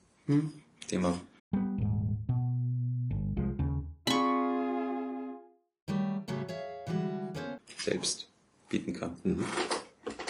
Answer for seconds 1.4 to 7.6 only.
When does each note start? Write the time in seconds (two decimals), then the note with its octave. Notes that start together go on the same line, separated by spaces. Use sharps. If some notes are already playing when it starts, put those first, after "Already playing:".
1.53 G3 B3
1.78 D#1 G#2
2.29 B2
3.11 G1
3.37 C2 F3 G#3
3.59 D#2 C#3
4.07 C4 F4 G#4 D5 B5 C#6
5.88 D#3 F#3 G3 A3
6.28 A2 C#3 F#3 G3 A3
6.48 G#4 C#5 E5 F5
6.87 D3 E3 G3 G#3 F#4
7.34 A#3 B3 C#4 A4 B4 C5